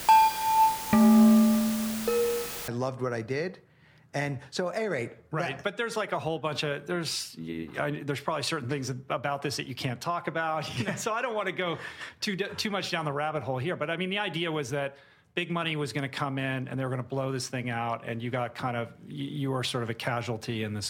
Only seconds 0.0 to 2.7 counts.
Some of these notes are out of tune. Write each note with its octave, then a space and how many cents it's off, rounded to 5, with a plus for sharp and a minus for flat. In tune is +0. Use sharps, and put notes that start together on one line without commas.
A5 +5
A3 +5
A#4 +25